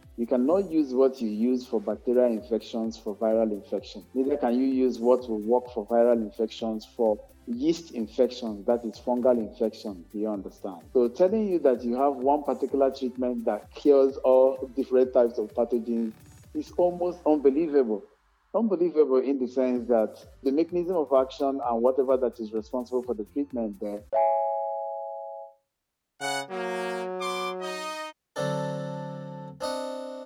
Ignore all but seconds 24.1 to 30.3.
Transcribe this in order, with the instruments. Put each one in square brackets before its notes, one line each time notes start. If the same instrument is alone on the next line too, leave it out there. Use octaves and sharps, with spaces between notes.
[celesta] C#5 E5 G#5
[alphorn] C#3 [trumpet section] F#5
[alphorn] F#3 [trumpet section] A#3
[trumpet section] B3 C6 D6
D#4 D#5
[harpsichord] D3 F#3 C4 D4 A4
C4 D4 D#5 F#5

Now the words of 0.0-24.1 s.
You cannot use what you use for bacterial infections for viral infection. Neither can you use what will work for viral infections for yeast infections that is fungal infection do you understand? So telling you that you have one particular treatment that cures all different types of pathogens is almost unbelievable unbelievable in the sense that the mechanism of action and whatever that is responsible for the treatment there